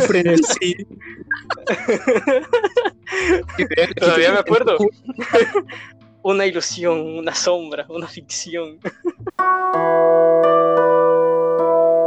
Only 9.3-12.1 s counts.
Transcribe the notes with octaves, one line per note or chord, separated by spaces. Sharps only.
F#4
E3
D5
B4
E4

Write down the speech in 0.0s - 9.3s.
frenesí. Todavía me acuerdo. una ilusión, una sombra, una ficción.